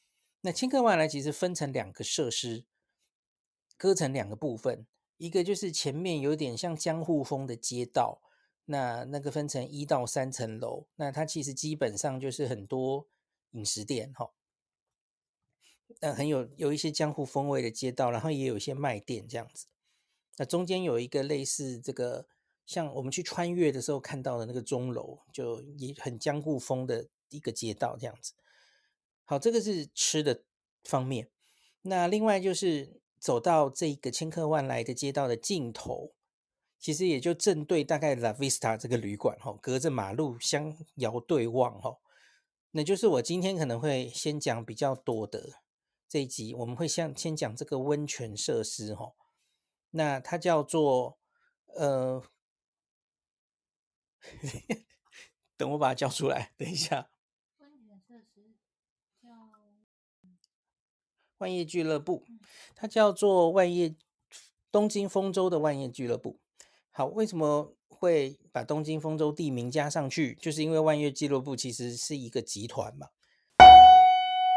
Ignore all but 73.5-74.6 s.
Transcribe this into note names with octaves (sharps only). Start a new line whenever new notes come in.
F#5